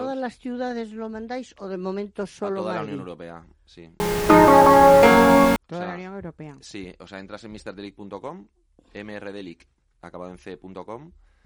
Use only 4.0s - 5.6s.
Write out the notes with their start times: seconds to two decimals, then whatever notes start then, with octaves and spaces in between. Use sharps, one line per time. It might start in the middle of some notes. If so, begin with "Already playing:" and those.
Already playing: F3 G#3
4.29 F3 G#3 D#4
4.48 C#4
4.66 C#4
5.03 F#3 A#3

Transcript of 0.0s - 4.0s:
todas las ciudades lo mandáis o de momento A solo toda la Madrid? Unión Europea, sí.